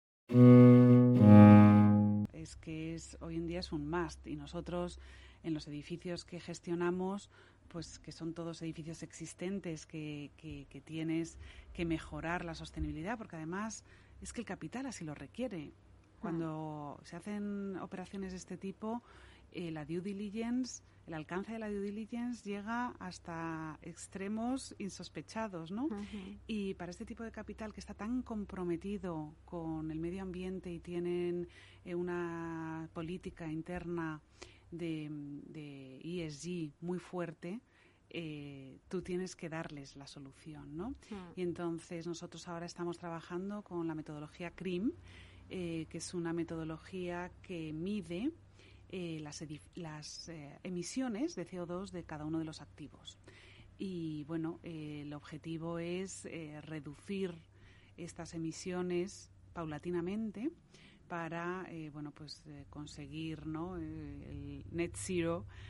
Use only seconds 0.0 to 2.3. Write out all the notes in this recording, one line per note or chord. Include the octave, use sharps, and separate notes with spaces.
B2
G#2